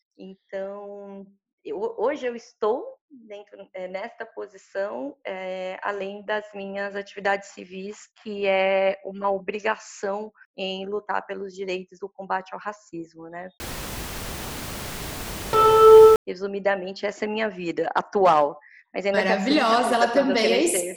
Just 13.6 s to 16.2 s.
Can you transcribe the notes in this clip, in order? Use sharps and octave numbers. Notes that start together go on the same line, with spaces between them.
A4